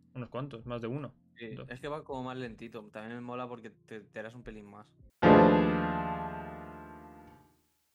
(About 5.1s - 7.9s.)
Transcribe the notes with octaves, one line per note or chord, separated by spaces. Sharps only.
D#2 F3 A3 D4 G#4 B4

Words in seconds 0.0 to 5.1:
Unos cuantos, más de uno. Sí, es que va como más lentito. También me mola porque te, te harás un pelín más.